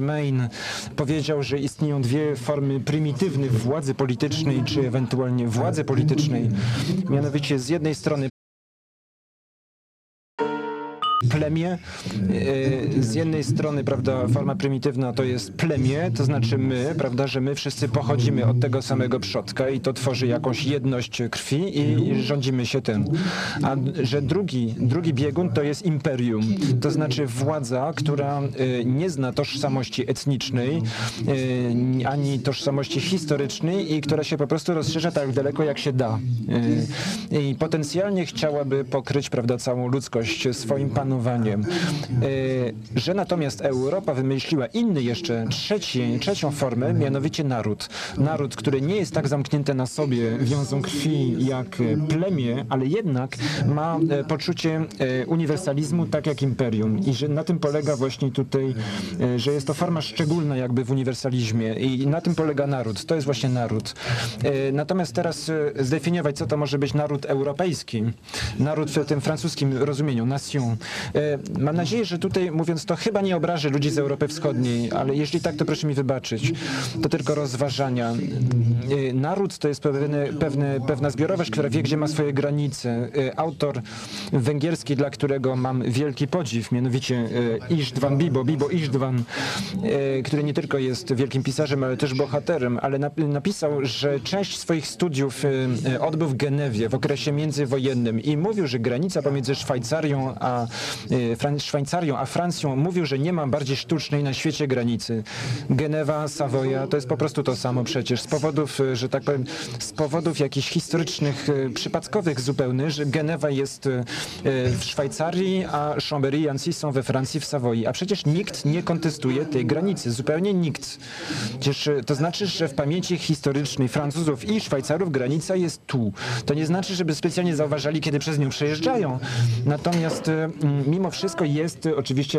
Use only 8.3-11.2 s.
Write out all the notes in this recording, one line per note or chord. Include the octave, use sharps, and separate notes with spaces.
D3 A3 A#4
D#6 F#7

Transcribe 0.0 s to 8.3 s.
Maine powiedział, że istnieją dwie formy prymitywnych władzy politycznej, czy ewentualnie władzy politycznej. Mianowicie z jednej strony